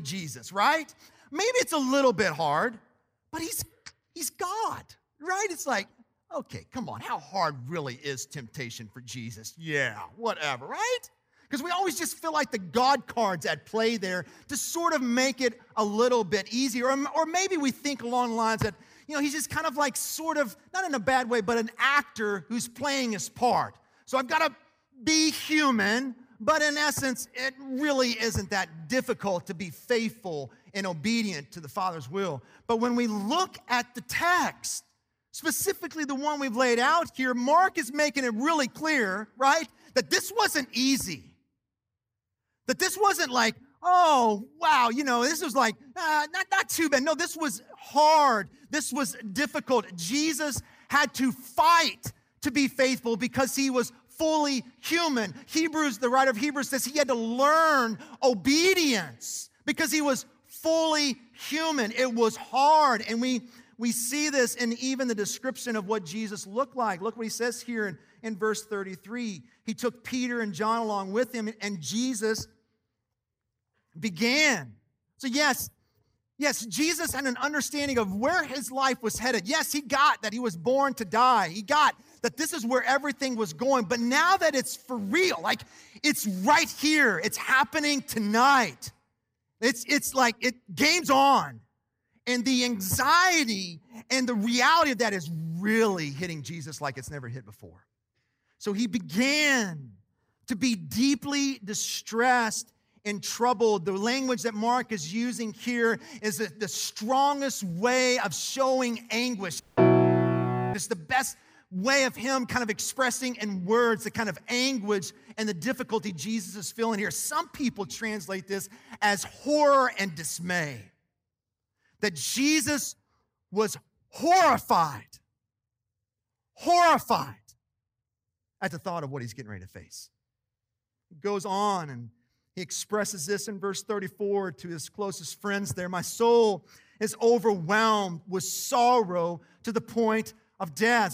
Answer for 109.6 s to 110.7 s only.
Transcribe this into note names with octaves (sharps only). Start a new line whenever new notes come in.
B2 F#3 E4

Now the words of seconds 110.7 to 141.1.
It's the best way of him kind of expressing in words the kind of anguish and the difficulty Jesus is feeling here. Some people translate this as horror and dismay. That Jesus was horrified, horrified at the thought of what he's getting ready to face. He goes on and he expresses this in verse 34 to his closest friends there. My soul is overwhelmed with sorrow to the point of death.